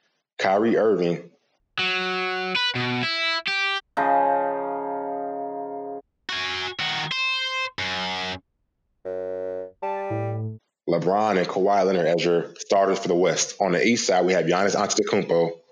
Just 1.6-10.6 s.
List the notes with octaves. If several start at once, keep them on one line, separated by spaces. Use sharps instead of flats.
F#3
B4
B2
E4
G4
C#3 F3 D#4
F#4 G#5
D#3 F#4
C5
F#2
F#2
G3 A5
A2